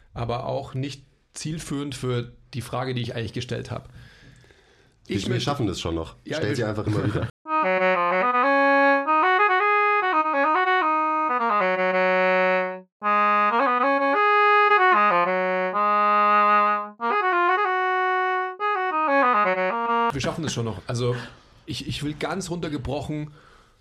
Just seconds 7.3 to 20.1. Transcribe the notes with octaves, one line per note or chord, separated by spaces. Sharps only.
D#4
F#3
F#3
F3
F#3
B3
B3
C#4
D#4
F#4
G#4
F#4
G#4
F#4
D#4
D#4
C#4
D#4
F#4
F#4
D#4
B3
A#3
G#3
F#3
F#3
F#3
G#3
A#3
C#4
B3
B3
C#4
C#4
G#4
G#4
F#4
G#3
F3
F#3
G#3
A#3
G#4
F#4
F4
F#4
G#4
F#4
G#4
F#4
D#4
C#4
B3
G#3
F#3
F#3
A#3
A#3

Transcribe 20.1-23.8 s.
Wir schaffen das schon noch. Also ich, ich will ganz runtergebrochen,